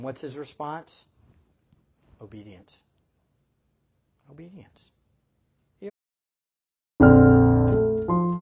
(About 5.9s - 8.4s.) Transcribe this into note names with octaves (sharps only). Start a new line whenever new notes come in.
A#1 F2 D3 C4 D5 F6
A3
F3 C6